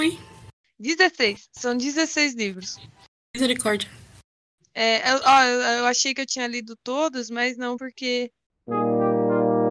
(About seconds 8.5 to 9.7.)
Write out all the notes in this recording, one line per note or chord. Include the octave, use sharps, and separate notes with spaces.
A#2 G3 A#3 D#4 G#4
G4
F4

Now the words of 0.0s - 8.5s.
hein? 16. São 16 livros. Misericórdia. É, eu, ó, eu, achei que eu tinha lido todos, mas não, porque